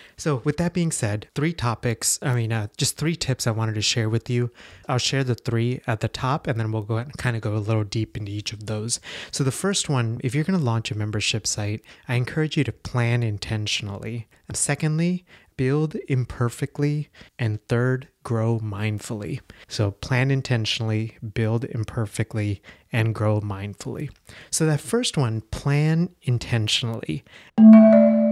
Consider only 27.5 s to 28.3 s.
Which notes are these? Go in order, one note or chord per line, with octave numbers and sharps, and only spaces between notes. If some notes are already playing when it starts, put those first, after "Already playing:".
A3
E5
D5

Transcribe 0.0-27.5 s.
So with that being said, three topics. I mean, uh, just three tips I wanted to share with you. I'll share the three at the top, and then we'll go and kind of go a little deep into each of those. So the first one, if you're going to launch a membership site, I encourage you to plan intentionally. And secondly, build imperfectly. And third, grow mindfully. So plan intentionally, build imperfectly, and grow mindfully. So that first one, plan intentionally.